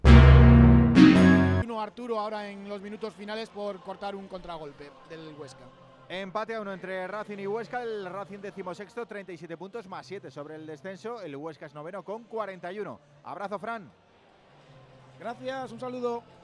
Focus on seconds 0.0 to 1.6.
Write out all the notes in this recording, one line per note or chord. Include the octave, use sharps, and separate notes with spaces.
C#2 F#2 C3 E3 A#3
C#3 F#3 C4 D#4
F#2 G#6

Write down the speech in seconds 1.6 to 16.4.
uno Arturo ahora en los minutos finales por cortar un contragolpe del Huesca. Empate a uno entre Racing y Huesca. El Racing decimosexto, 37 puntos más 7 sobre el descenso. El Huesca es noveno con 41. Abrazo, Fran. Gracias, un saludo.